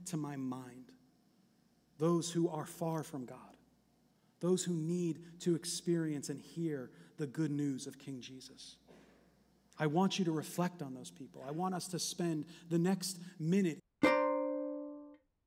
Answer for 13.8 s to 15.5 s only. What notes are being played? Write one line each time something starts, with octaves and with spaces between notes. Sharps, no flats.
D4 C5 D5 A#5 C6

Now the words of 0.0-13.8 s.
to my mind those who are far from God, those who need to experience and hear the good news of King Jesus. I want you to reflect on those people. I want us to spend the next minute